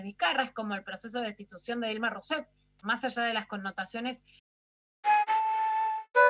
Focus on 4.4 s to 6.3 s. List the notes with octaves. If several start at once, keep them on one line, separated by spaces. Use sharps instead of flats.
G#5
A5
B4 D5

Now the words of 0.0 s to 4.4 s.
de Vizcarra, como el proceso de destitución de Dilma Rousseff, más allá de las connotaciones